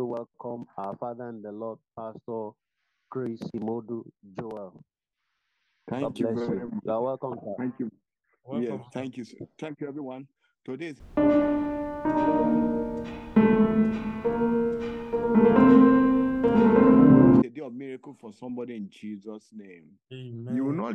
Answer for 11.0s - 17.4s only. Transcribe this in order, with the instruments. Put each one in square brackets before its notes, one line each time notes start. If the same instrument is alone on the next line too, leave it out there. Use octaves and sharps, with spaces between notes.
[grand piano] D4
D#4
D4
A#3
A#3
A3
A#3
A#3
A#3
A3
A#3
C4
A#3
A3
A3
C4
C4
D3
C3
A#2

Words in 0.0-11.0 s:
we welcome our Father and the Lord, Pastor Chris Imodu Joel. God Thank you very you. much. You are welcome, sir. Thank you. Welcome. Yes, thank you. sir. Thank you, everyone. Today is